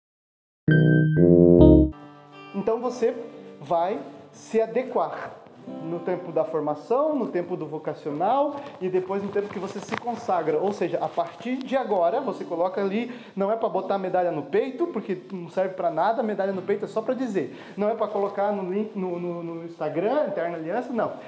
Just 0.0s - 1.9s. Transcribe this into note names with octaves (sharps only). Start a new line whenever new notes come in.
B1 D#3 G6
F2 E3
C#2 D#4